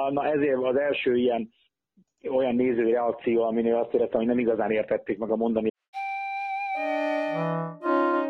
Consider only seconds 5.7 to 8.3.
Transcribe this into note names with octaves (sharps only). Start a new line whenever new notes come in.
G5
D4 D#5
E3
C#4 D#4 F4